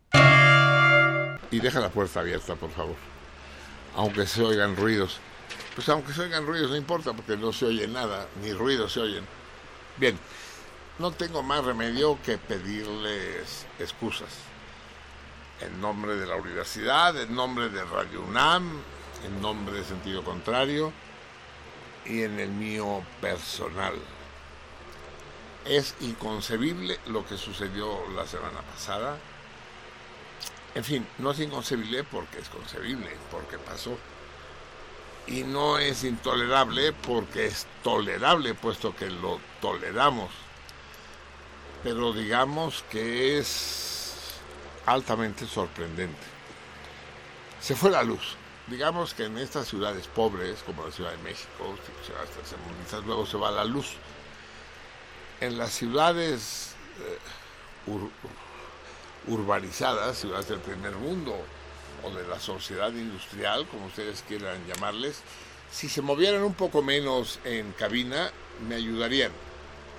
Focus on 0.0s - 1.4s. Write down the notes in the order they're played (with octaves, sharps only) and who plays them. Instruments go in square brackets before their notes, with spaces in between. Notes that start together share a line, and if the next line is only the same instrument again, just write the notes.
[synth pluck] C#3 [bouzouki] E4 F#4 D#5 [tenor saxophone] D5 [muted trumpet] F5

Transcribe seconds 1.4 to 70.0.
Y deja la puerta abierta, por favor. Aunque se oigan ruidos. Pues aunque se oigan ruidos no importa porque no se oye nada, ni ruidos se oyen. Bien, no tengo más remedio que pedirles excusas. En nombre de la universidad, en nombre de Radio UNAM, en nombre de Sentido Contrario y en el mío personal. Es inconcebible lo que sucedió la semana pasada. En fin, no es inconcebible porque es concebible, porque pasó. Y no es intolerable porque es tolerable, puesto que lo toleramos. Pero digamos que es altamente sorprendente. Se fue la luz. Digamos que en estas ciudades pobres, como la Ciudad de México, luego se va la luz en las ciudades eh, urbanizadas, ciudades del primer mundo o de la sociedad industrial, como ustedes quieran llamarles, si se movieran un poco menos en cabina, me ayudarían.